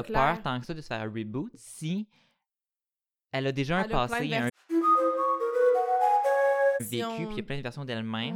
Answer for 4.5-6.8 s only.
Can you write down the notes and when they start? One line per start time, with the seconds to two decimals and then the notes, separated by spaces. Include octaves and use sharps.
4.70 E4
4.83 D#6
4.97 C5
5.17 C#6
5.40 A#4
5.53 B4
5.75 F#5
6.01 G#5
6.24 C#5